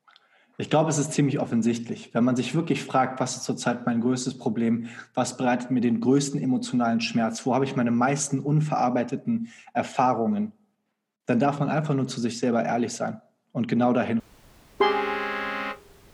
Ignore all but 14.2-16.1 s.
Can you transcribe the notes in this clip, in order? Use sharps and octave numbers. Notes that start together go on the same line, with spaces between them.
G#3 C4 C#4 G4 G#4 C6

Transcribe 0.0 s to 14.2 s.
Ich glaube, es ist ziemlich offensichtlich. Wenn man sich wirklich fragt, was ist zurzeit mein größtes Problem, was bereitet mir den größten emotionalen Schmerz, wo habe ich meine meisten unverarbeiteten Erfahrungen, dann darf man einfach nur zu sich selber ehrlich sein und genau dahin